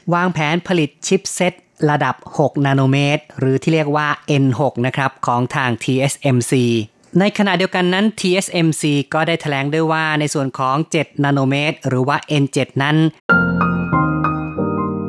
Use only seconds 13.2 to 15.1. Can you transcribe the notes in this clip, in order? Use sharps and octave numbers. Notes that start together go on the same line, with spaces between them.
F1 F2 F3 A#3 F6
D#6
D#2 D#3 C4 C6
D#6
G2 D#3 G3 A#3
C6